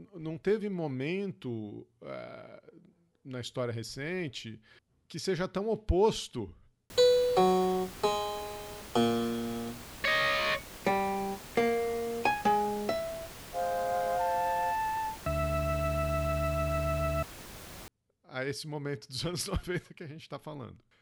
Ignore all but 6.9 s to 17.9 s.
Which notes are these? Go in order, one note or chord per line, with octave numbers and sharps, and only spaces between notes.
B4
F#3
G#3
A#2
C#5 D#5
G3
A#3
G#5
G#3
E5
G#3 C5 F5
A5
D2 E5